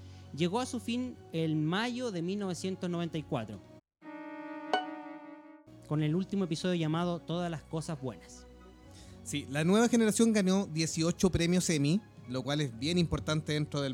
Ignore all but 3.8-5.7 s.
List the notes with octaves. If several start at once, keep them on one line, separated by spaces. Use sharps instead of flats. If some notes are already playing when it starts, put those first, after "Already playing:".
D4 D#4
F#5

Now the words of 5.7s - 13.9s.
con el último episodio llamado Todas las cosas buenas. Sí, la nueva generación ganó 18 premios Emmy, lo cual es bien importante dentro del